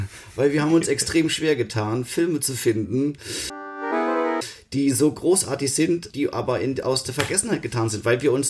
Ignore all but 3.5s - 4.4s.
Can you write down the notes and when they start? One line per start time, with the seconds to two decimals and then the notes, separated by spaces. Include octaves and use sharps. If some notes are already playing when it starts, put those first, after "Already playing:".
Already playing: D4 G4
3.82 A#4
3.91 B3 E4 G#4 B4
4.07 C5
4.16 B4
4.24 A#4